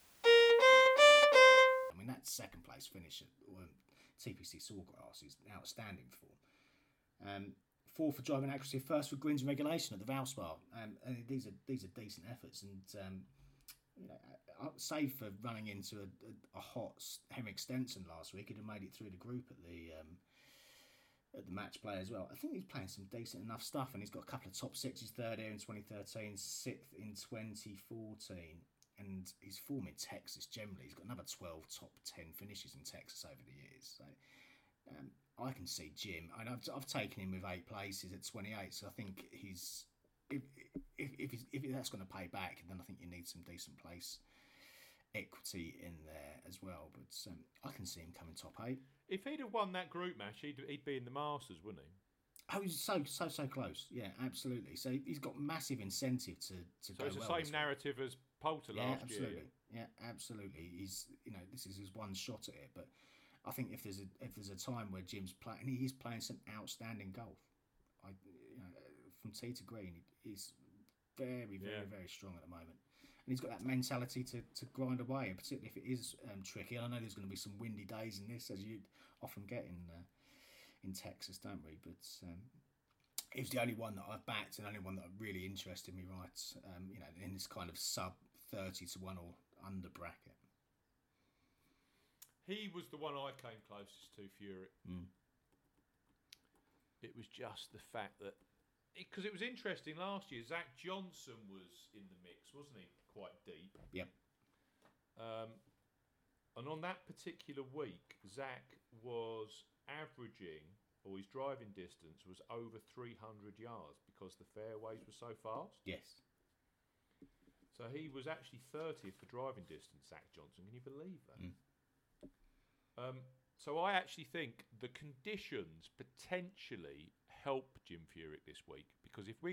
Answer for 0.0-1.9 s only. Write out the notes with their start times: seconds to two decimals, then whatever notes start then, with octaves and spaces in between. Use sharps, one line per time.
0.25 A#4
0.61 C5
0.98 D5
1.34 C5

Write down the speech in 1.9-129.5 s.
I mean, that second place finish at um, TPC Sawgrass is outstanding for. Um, fourth for driving accuracy, first for and regulation at the Valspar. Um, and these are these are decent efforts, and um, you know, uh, save for running into a, a, a hot Henrik Stenson last week, he'd have made it through the group at the um, at the match play as well. I think he's playing some decent enough stuff, and he's got a couple of top sixes, third here in 2013, sixth in 2014. And his form in Texas generally, he's got another 12 top 10 finishes in Texas over the years. So um, I can see Jim, and I've, I've taken him with eight places at 28, so I think he's. If, if, if, he's, if that's going to pay back, then I think you need some decent place equity in there as well. But um, I can see him coming top eight. If he'd have won that group match, he'd, he'd be in the Masters, wouldn't he? Oh, he's so so so close. Yeah, absolutely. So he's got massive incentive to to So it's the well same narrative as Poulter Yeah, last absolutely. year. Yeah, absolutely. He's you know this is his one shot at it, but I think if there's a if there's a time where Jim's playing, he is playing some outstanding golf. I you know from tee to green, he's very very Yeah. very strong at the moment, and he's got that mentality to, to grind away, particularly if it is um, tricky. And I know there's going to be some windy days in this, as you often get in uh, in Texas, don't we? But um, he was the only one that I've backed and only one that really interested me, right? Um, you know, in this kind of sub thirty to one or under bracket. He was the one I came closest to, Fury. Mm. It was just the fact that. Because it, was interesting last year, Zach Johnson was in the mix, wasn't he? Quite deep. Yep. Um, and on that particular week, Zach was averaging, or his driving distance was over 300 yards because the fairways were so fast. Yes. So he was actually 30th for driving distance, Zach Johnson. Can you believe that? Um, so I actually think the conditions potentially help Jim Furyk this week because if we're